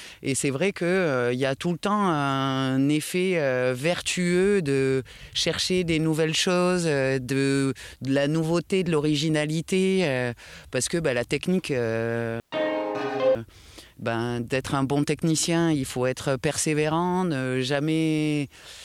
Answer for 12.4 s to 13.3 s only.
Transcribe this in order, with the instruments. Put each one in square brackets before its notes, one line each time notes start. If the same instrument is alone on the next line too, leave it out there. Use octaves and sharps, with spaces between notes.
[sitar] G#2 C3 A4 [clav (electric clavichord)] D#4 A#5
[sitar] B2
[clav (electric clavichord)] C5